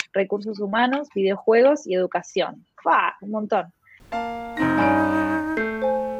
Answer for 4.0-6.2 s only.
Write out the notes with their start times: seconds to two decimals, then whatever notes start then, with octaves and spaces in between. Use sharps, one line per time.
4.12 A#3 F5 A5
4.57 F1 C4 D#4 A#6
4.78 G2 C#4 D5 G#5 B5 D7
5.57 A3 A4 G6 C7
5.82 C5 G#5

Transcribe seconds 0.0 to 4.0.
recursos humanos, videojuegos y educación. ¡Fua! Un montón.